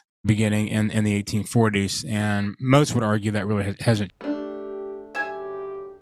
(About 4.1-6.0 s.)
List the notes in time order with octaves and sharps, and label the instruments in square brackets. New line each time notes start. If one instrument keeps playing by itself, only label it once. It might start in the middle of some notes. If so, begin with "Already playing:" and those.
[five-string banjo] A3 D4 [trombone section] G4
[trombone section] F#2 C#3 G4 [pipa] E5 G#5